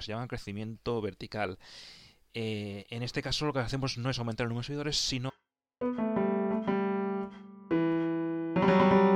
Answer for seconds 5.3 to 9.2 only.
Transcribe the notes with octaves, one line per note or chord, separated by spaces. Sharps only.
B3
A3
G3
A3
G3
E3
F#3
G3
F#3
G3
G3